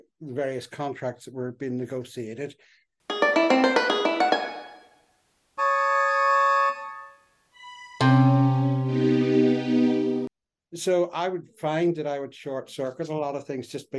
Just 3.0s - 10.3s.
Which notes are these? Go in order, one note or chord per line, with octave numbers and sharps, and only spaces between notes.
G#4
D5
E4
C4
C5
B4
G#4
E4
F#5
G#5
C#5 A5 C#6 D#6
B5
C3 C#4
B3 D#4 G4